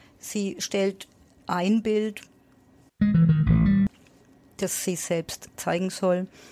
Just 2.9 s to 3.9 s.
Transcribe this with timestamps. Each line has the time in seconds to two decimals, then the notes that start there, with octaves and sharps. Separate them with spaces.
3.01 G#3
3.14 E3
3.29 D#3
3.46 A1
3.66 G3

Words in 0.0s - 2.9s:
Sie stellt ein Bild,